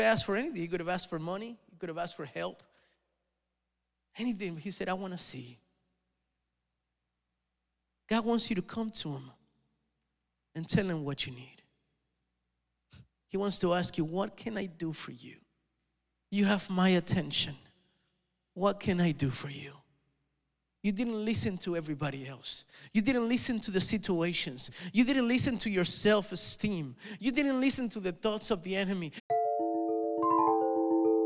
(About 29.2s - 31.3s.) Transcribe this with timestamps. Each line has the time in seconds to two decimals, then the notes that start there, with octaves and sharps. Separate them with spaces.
29.30 A4 F5
29.45 D5
29.59 E4
29.74 E4
29.89 A4
30.03 D5
30.18 E4 C6
30.30 E4 B5
30.38 A5
30.47 A4 G5
30.61 C5
30.76 E4
30.91 E4
31.05 A4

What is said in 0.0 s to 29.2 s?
have asked for anything. He could have asked for money. He could have asked for help. Anything. He said, I want to see. God wants you to come to Him and tell Him what you need. He wants to ask you, What can I do for you? You have my attention. What can I do for you? You didn't listen to everybody else. You didn't listen to the situations. You didn't listen to your self esteem. You didn't listen to the thoughts of the enemy.